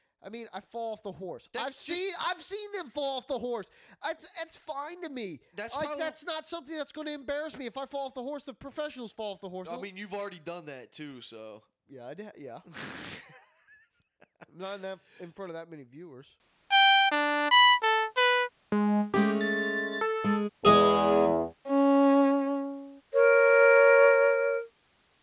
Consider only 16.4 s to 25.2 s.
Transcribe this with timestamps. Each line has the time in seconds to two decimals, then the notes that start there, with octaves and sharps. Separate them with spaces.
16.72 G5
17.12 D4
17.51 B5
17.83 A4
18.17 B4
18.72 G#3
19.14 G#3 A3 C#4 G4
19.41 A6
20.01 A4
20.24 G#3
20.65 E2 G#3 G#4
21.69 C#4
23.14 A#4 C#5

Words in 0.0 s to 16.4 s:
I mean, I fall off the horse. I've just- seen, I've seen them fall off the horse. It's, it's fine to me. That's like probably- that's not something that's going to embarrass me. If I fall off the horse, the professionals fall off the horse. I mean, you've already done that too, so yeah, I did, yeah. not in that in front of that many viewers.